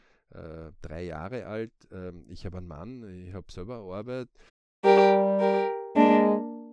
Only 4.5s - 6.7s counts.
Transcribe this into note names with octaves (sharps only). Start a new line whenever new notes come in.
G3 G4 A#4
G4 A#4
G#3 A#3 D4